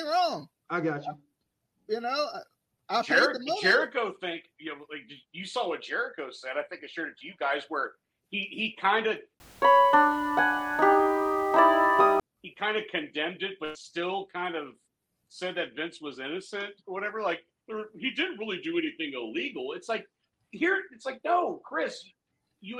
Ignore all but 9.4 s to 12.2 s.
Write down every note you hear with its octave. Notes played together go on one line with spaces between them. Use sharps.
C#5 B5
D4
F#5 G#5
D#4 G4
D#4 E4 D5
G3 D#6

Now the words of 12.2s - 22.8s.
he kind of condemned it, but still kind of said that Vince was innocent or whatever. Like he didn't really do anything illegal. It's like here, it's like no, Chris, you